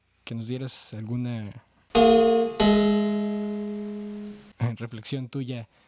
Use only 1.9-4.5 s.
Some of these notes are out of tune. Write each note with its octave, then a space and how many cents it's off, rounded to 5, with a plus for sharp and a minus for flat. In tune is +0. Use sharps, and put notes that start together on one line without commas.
A#3 -35 F4 +40 G#4 +0
G#3 +0 G#4 +45 E5 +0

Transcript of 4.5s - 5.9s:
reflexión tuya